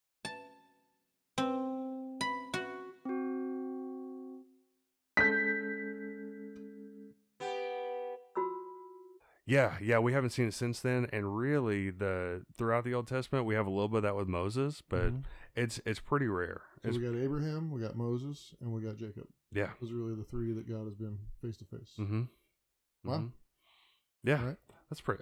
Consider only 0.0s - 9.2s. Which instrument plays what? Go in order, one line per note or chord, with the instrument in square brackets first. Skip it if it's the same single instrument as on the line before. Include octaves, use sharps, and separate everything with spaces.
[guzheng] A5
C4
B5
F#4
[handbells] C4 F#4
[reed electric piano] G#3 C#4 A4 [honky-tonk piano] G6 B6
[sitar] B3 G4
[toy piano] F4 F#4 B5 D#6 E6